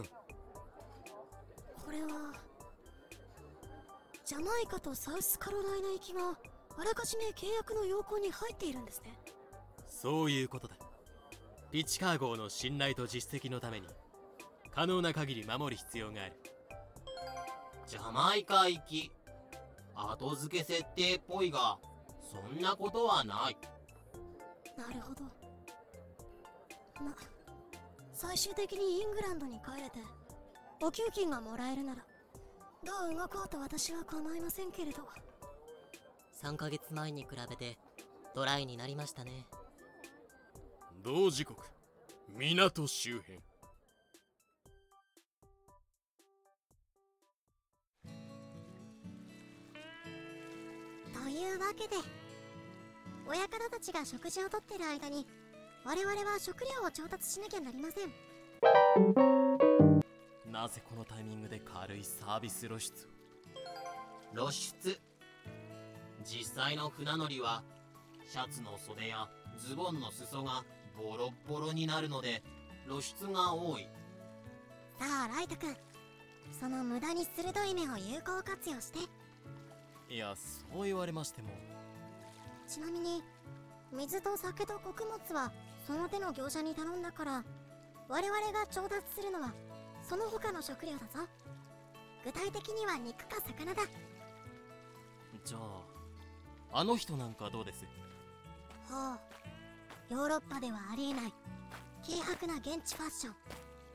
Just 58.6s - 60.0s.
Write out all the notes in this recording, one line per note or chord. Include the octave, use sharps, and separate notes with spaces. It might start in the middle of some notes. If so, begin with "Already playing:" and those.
A#4 C5 D#5 E5 G5 G#5
B4 D5 G5 A#5 B5
F#3 G3 A4
C4 C#5 A#5
D#4 B4 C#5
G2 D#3 D4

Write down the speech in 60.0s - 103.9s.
なぜこのタイミングで軽いサービス露出を？露出。実際の船乗りはシャツの袖やズボンの裾がボロッボロになるので露出が多い。さあライト君その無駄に鋭い目を有効活用して。いやそう言われましても。ちなみに水と酒と穀物はその手の業者に頼んだから我々が調達するのはその他の食料だぞ。具体的には肉か魚だ。じゃああの人なんかどうです？ほう。ヨーロッパではありえない。軽薄な現地ファッション。